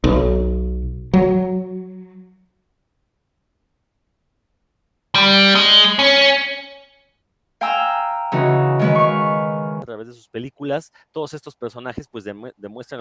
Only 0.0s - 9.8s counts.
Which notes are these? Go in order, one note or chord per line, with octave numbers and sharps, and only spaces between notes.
B1
F#3
G3
G#3
C#4
F5 G5 G#5 A#5 E6
C#3 E3 D#4 F#4
D#3 G#3 B4
F5 C#6